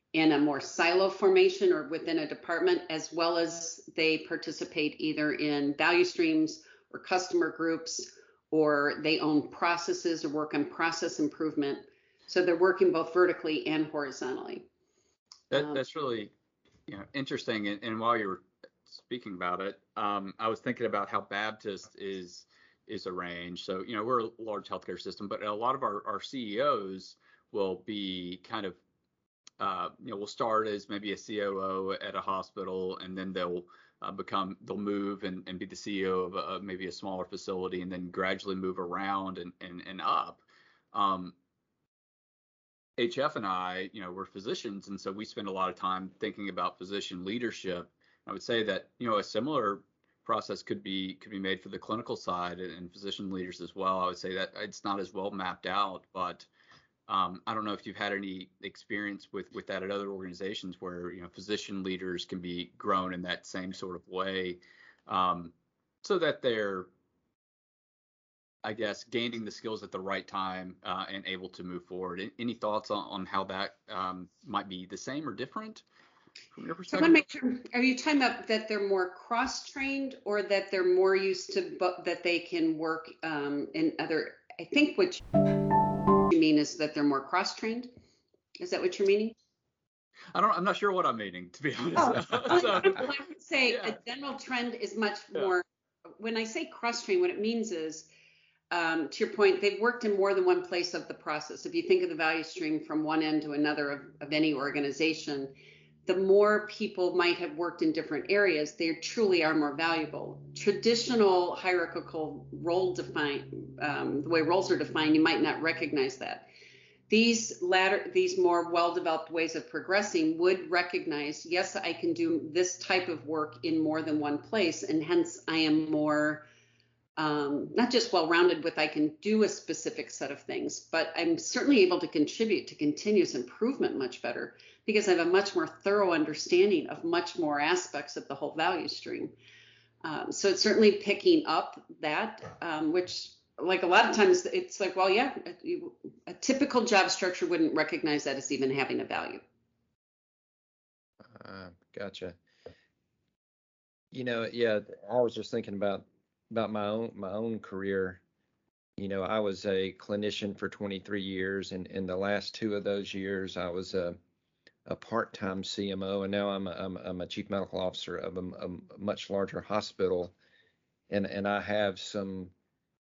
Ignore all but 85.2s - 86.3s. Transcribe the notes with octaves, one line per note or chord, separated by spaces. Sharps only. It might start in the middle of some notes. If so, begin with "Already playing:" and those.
D3 G3 D4 E5
A5
G3 D4 G4 C6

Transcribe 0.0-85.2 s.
in a more silo formation or within a department, as well as they participate either in value streams or customer groups, or they own processes or work on process improvement. So they're working both vertically and horizontally. That, um, that's really you know, interesting. And, and, while you were speaking about it, um, I was thinking about how Baptist is is arranged. So you know, we're a large healthcare system, but a lot of our, our CEOs will be kind of uh, you know, will start as maybe a COO at a hospital, and then they'll uh, become they'll move and, and be the CEO of a, maybe a smaller facility, and then gradually move around and and, and up. Um, HF and I, you know, we're physicians, and so we spend a lot of time thinking about physician leadership. I would say that you know a similar process could be could be made for the clinical side and, physician leaders as well. I would say that it's not as well mapped out, but um, I don't know if you've had any experience with with that at other organizations where you know physician leaders can be grown in that same sort of way, um, so that they're, I guess, gaining the skills at the right time uh, and able to move forward. Any thoughts on, on how that um, might be the same or different? From your perspective? I want to make sure, are you talking about that they're more cross-trained or that they're more used to, but that they can work um, in other, I think what